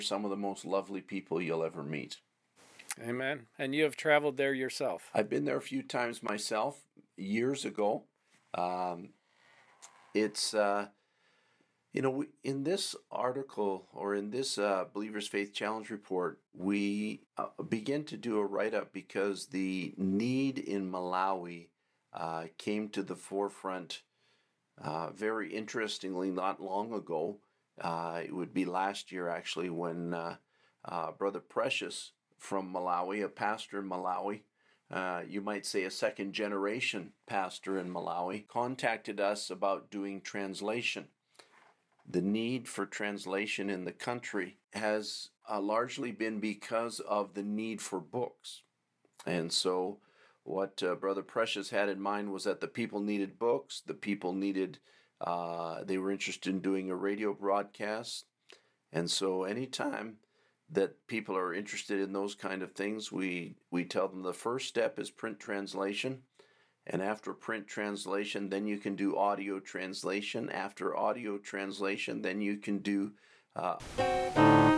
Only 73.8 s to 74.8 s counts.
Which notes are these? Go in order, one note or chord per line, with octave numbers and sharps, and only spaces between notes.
C4 F#4 G5
A2 D3 G3 C4 D#4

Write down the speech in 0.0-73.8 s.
some of the most lovely people you'll ever meet. Amen. And you have traveled there yourself. I've been there a few times myself years ago. Um, it's, uh, you know, in this article or in this uh, Believers Faith Challenge report, we uh, begin to do a write up because the need in Malawi uh, came to the forefront uh, very interestingly not long ago. Uh, it would be last year actually when Brother Precious from Malawi, a pastor in Malawi, uh, you might say a second generation pastor in Malawi, contacted us about doing translation. The need for translation in the country has uh, largely been because of the need for books. And so, what uh, Brother Precious had in mind was that the people needed books, the people needed, uh, they were interested in doing a radio broadcast. And so, anytime that people are interested in those kind of things, we, we tell them the first step is print translation. And after print translation, then you can do audio translation. After audio translation, then you can do uh,